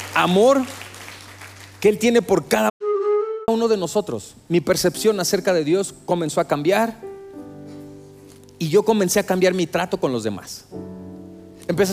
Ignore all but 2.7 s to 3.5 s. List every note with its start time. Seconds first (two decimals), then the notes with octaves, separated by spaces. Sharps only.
2.81 G#4
2.94 G4
3.01 G#4
3.20 A4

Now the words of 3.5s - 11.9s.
uno de nosotros, mi percepción acerca de Dios comenzó a cambiar y yo comencé a cambiar mi trato con los demás. Empecé